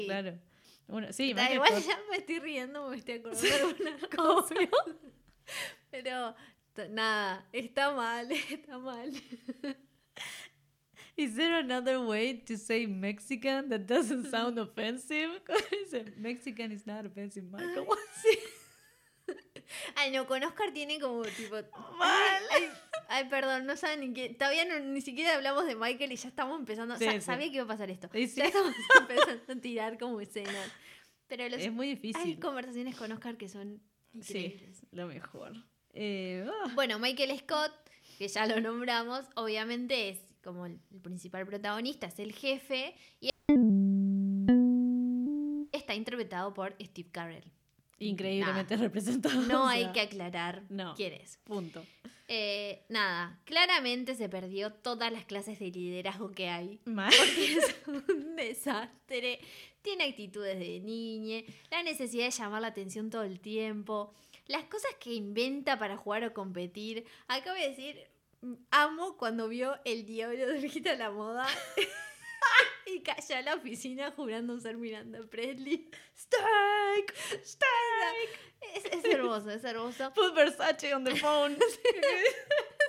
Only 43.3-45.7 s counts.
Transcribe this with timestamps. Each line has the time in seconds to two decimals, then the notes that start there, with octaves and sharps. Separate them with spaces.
43.49 D4
43.56 B3
43.63 A3
43.70 G3
44.48 B3
45.26 D4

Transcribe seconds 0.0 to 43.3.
claro. Bueno, sí, Da Michael igual Scott- ya me estoy riendo, me estoy acordando de alguna cosa. Pero nada, está mal, está mal. Is there another way to say Mexican that doesn't sound offensive? Mexican is not offensive, Michael. Ay, no, con Oscar tiene como tipo. Mal. Ay, ay, perdón, no saben ni qué. Todavía no- ni siquiera hablamos de Michael y ya estamos empezando. Sí, sa- sí. Sabía que iba a pasar esto. Sí, sí. Ya estamos empezando a tirar como escenas. Pero los- Es muy hay difícil. conversaciones con Oscar que son Sí, increíbles. lo mejor. Eh, ah, Bueno, Michael Scott, que ya lo nombramos, obviamente es como el, el principal protagonista, es el jefe y